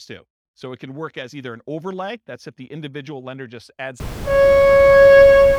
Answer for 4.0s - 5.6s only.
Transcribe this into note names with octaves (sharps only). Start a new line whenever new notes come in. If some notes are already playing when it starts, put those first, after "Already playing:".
C#5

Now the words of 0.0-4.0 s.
too. So it can work as either an overlay, that's if the individual lender just adds